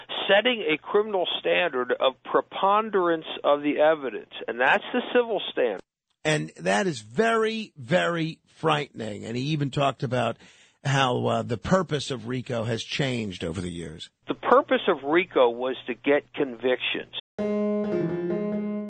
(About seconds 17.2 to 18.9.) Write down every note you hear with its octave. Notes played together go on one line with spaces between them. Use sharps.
G#3
G#3
F3
E3
F3
G#3
G#3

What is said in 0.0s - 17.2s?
setting a criminal standard of preponderance of the evidence. And that's the civil standard And that is very, very frightening. And he even talked about how uh, the purpose of RICO has changed over the years. The purpose of RICO was to get convictions.